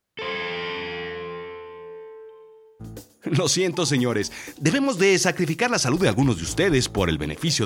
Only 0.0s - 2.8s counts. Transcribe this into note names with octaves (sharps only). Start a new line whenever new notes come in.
A4 C5